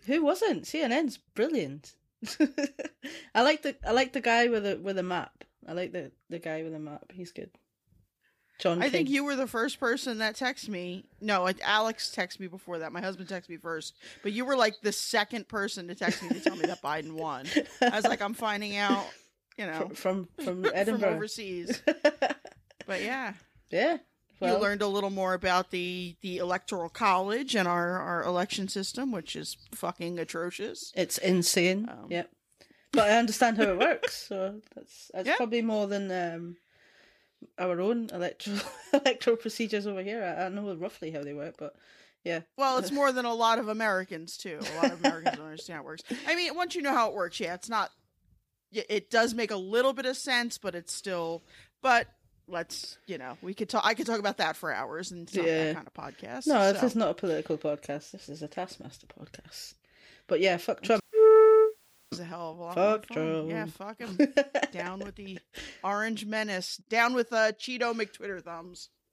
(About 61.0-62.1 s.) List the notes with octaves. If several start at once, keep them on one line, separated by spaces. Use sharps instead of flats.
A4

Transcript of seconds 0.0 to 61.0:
who wasn't? CNN's brilliant. I like the I like the guy with the with a map. I like the the guy with a map. He's good. John. I think you were the first person that texted me. No, Alex texted me before that. My husband texted me first, but you were like the second person to text me to tell me that Biden won. I was like, I'm finding out, you know, from from, from from Edinburgh. overseas. But yeah, yeah. Well, you learned a little more about the the electoral college and our our election system, which is fucking atrocious. it's insane. Um, yep. But I understand how it works, so that's that's Yeah. probably more than um, our own electoral electoral procedures over here. I, I know roughly how they work, but yeah, Well, it's more than a lot of Americans too. A lot of Americans don't understand how it works. I mean, once you know how it works, yeah, it's not. It does make a little bit of sense, but it's still. But let's, you know, we could talk. I could talk about that for hours, and it's Yeah. that kind of podcast. no, so, this is not a political podcast. This is a Taskmaster podcast. But yeah, fuck which Trump.